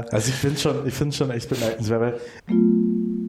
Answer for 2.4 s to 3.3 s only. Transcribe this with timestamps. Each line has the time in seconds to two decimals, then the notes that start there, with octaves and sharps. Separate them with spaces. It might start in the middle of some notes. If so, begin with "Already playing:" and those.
2.48 F#3 A3 B3 F4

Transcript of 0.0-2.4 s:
Also ich finde schon, ich finde schon echt bemerkenswert, weil,